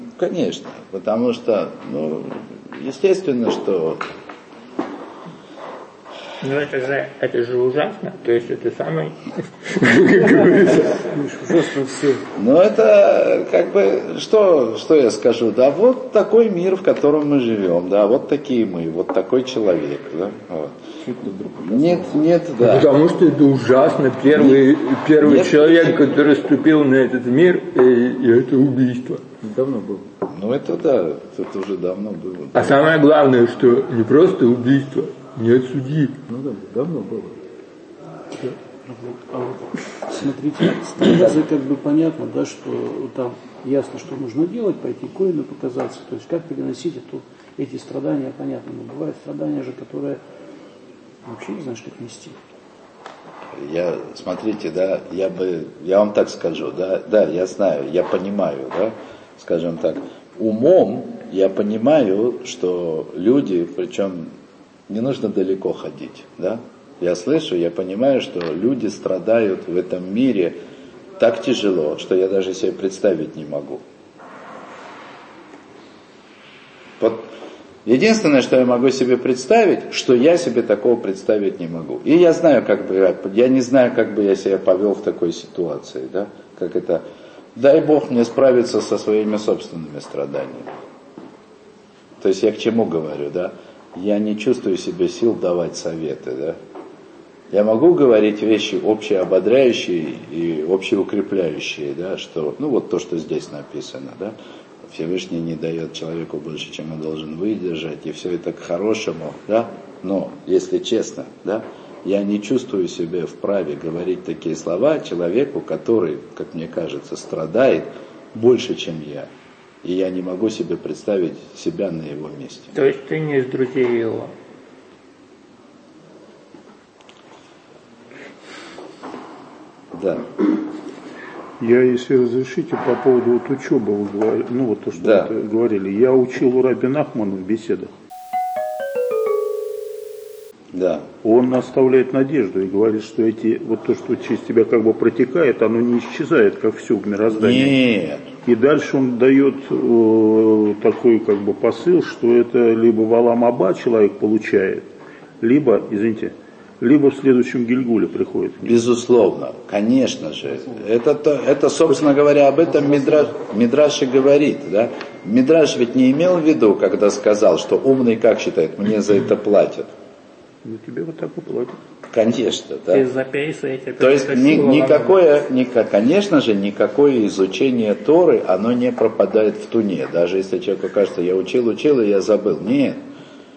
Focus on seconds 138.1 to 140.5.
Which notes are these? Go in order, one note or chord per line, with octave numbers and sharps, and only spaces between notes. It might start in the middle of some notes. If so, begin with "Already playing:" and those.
Already playing: F#5
F#5
D#5
C#5
B4
A4
G#4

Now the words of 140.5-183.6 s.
Да. Он оставляет надежду и говорит, что эти, вот то, что через тебя как бы протекает, оно не исчезает, как все в мироздании. Нет. И дальше он дает э, такой как бы посыл, что это либо валам аба человек получает, либо, извините, либо в следующем Гильгуле приходит. Безусловно, конечно же. Это, это собственно говоря, об этом Мидраш, Мидраш и говорит. Да? Мидраш ведь не имел в виду, когда сказал, что умный как считает, мне за это платят. Ну, тебе вот так и платят. Конечно, да. Ты записываете. То есть ни- никакое, ника- конечно же, никакое изучение Торы, оно не пропадает в туне. Даже если человеку кажется, я учил, учил, и я забыл. Нет.